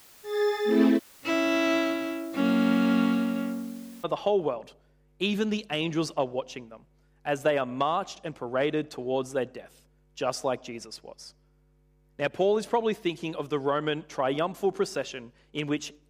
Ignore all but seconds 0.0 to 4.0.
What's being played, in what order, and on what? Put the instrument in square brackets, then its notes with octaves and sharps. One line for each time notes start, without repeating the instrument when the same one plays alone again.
[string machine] G#4 A6
A3 C4 E4
[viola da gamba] C#4 E4
F#3 A#3 C#4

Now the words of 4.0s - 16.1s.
of the whole world. Even the angels are watching them as they are marched and paraded towards their death, just like Jesus was. Now, Paul is probably thinking of the Roman triumphal procession in which